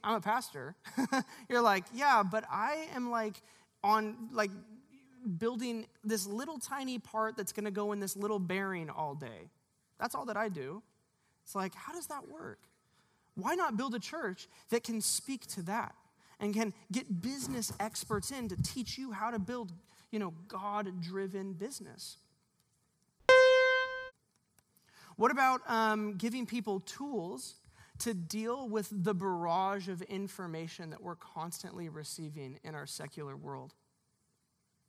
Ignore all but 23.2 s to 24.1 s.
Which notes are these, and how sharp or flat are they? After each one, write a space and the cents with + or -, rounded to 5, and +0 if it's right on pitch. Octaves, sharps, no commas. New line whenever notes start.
C5 -25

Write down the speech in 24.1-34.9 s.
What about um, giving people tools to deal with the barrage of information that we're constantly receiving in our secular world?